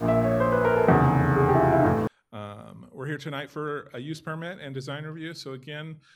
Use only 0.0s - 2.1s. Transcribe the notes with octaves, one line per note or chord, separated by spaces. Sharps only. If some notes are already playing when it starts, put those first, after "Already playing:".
Already playing: A#1 A#2
E5
C#5
C5
B4
A#4
A4
F1 E2 C#3
G#4
G4
E4
F4
E4
D#4
A2 E3 E4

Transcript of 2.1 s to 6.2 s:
Um, we're here tonight for a use permit and design review. So again,